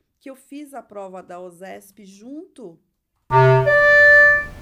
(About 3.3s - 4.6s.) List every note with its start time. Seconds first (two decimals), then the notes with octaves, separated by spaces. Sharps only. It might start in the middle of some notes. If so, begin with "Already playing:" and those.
3.31 C3
3.66 D5